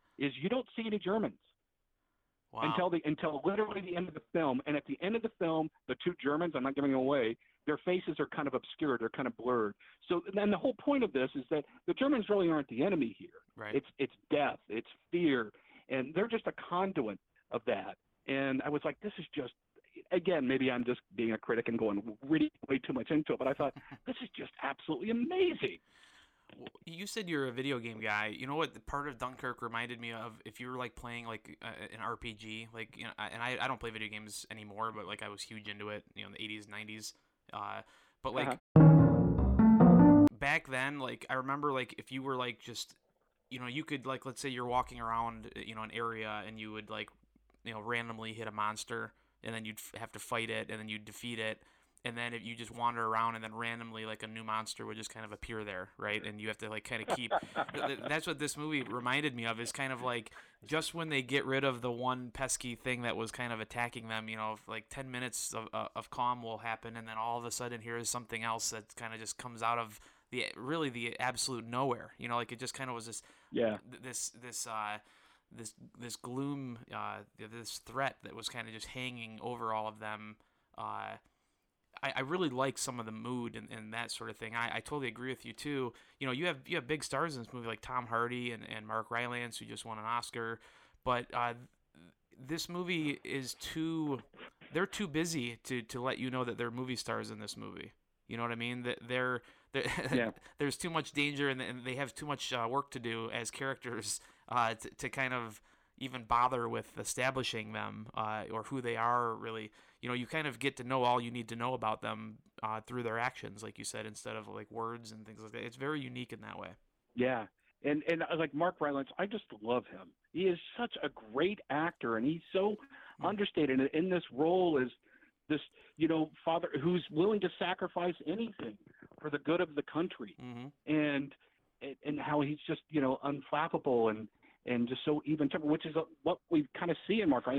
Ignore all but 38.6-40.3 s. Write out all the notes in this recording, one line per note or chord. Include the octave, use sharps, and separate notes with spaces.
D#3 C#4
A#1 F2 A#2
C2
A3
D#1 F3 A#3 B3
G#1 D4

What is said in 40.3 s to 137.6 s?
back then, like I remember, like if you were like just, you know, you could like let's say you're walking around, you know, an area and you would like, you know, randomly hit a monster and then you'd have to fight it and then you'd defeat it and then if you just wander around and then randomly like a new monster would just kind of appear there right? And you have to like kind of keep that's what this movie reminded me of is kind of like just when they get rid of the one pesky thing that was kind of attacking them you know like 10 minutes of, uh, of calm will happen and then all of a sudden here is something else that kind of just comes out of the really the absolute nowhere you know like it just kind of was this yeah. this this uh this this gloom uh this threat that was kind of just hanging over all of them uh I, I really like some of the mood and, and that sort of thing. I, I totally agree with you too. You know, you have you have big stars in this movie like Tom Hardy and, and Mark Rylance who just won an Oscar, but uh, this movie is too they're too busy to, to let you know that they're movie stars in this movie. You know what I mean? That they're, they're yeah. there's too much danger and, and they have too much uh, work to do as characters uh, to, to kind of even bother with establishing them uh, or who they are really. You know you kind of get to know all you need to know about them uh, through their actions like you said instead of like words and things like that. It's very unique in that way. Yeah. And and uh, like mark rylance i just love him. He is such a great actor and he's so mm-hmm. understated in this role as this you know father who's willing to sacrifice anything for the good of the country. Mm-hmm. and and how he's just you know unflappable and and just so even tempered, which is what we kind of see in Mark Ryan.